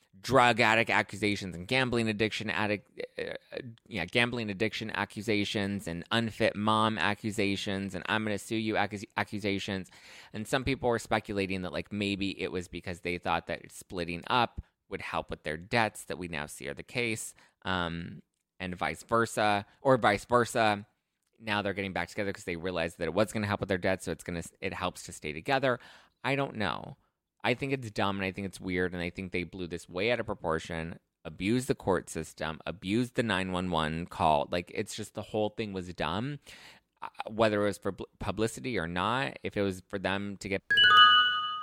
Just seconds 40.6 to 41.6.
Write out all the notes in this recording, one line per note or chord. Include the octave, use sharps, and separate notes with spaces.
G#6
F#7
F#6
D#6
F#7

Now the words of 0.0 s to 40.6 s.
drug addict accusations and gambling addiction addict uh, yeah gambling addiction accusations and unfit mom accusations and i'm going to sue you accus- accusations. And some people were speculating that like maybe it was because they thought that splitting up would help with their debts that we now see are the case um, and vice versa or vice versa. Now they're getting back together because they realized that it was going to help with their debts so it's going to it helps to stay together. I don't know I think it's dumb and I think it's weird and I think they blew this way out of proportion, abused the court system, abused the 911 call. Like it's just the whole thing was dumb. Uh, whether it was for publicity or not, if it was for them to get